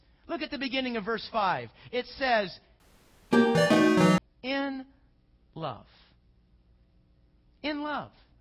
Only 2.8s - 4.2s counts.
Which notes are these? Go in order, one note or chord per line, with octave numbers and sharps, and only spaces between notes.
A#3 G4 G5
E3 D5
A3 D#4 F#4
E3 F#3